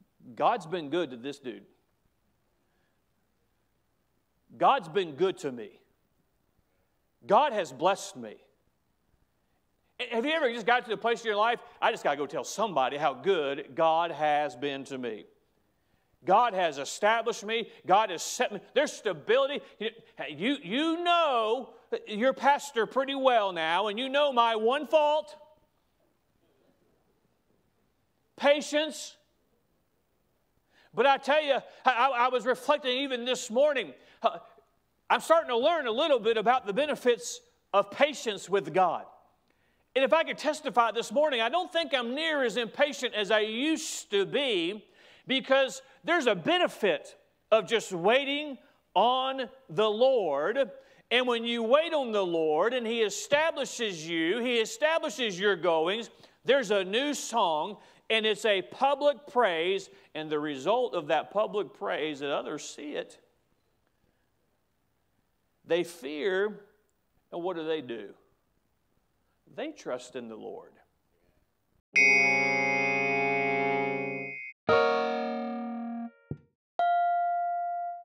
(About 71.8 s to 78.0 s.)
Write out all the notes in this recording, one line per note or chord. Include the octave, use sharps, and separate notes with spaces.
C#3 G3 C4 C7 C#7 D#7
A#3 A#4 C#5 D#5 F#5
F5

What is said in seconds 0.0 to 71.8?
God's been good to this dude. God's been good to me. God has blessed me. Have you ever just got to the place in your life? I just got to go tell somebody how good God has been to me. God has established me. God has set me. There's stability. You, you know your pastor pretty well now, and you know my one fault patience. But I tell you, I, I was reflecting even this morning. Uh, I'm starting to learn a little bit about the benefits of patience with God. And if I could testify this morning, I don't think I'm near as impatient as I used to be because there's a benefit of just waiting on the Lord. And when you wait on the Lord and He establishes you, He establishes your goings, there's a new song and it's a public praise. And the result of that public praise, that others see it, they fear, and what do they do? They trust in the Lord.